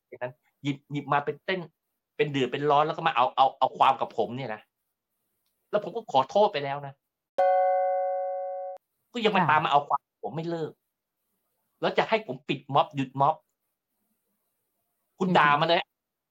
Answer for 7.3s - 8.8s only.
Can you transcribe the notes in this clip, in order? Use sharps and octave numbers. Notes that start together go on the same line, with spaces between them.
C#5 F#5